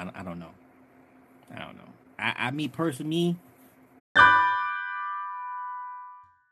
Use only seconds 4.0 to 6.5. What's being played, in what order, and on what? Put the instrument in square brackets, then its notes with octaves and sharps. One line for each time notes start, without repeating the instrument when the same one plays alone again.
[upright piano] B5 D6 F#6 G6 A6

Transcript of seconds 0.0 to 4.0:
I, I don't know. I don't know. I, I mean, personally,